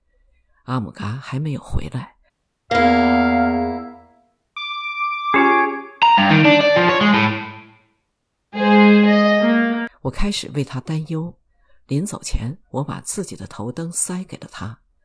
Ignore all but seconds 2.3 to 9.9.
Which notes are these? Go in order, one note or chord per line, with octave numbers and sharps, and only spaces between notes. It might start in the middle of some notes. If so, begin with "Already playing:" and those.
E2 A#3 E4 F5
D6
C#4 F4 G4 G#4 C#5 G#5
A#5
G2
D#3
D4
D5
F3
C#5
G#3
A2
G#3 G#4 C5
D#5
A#3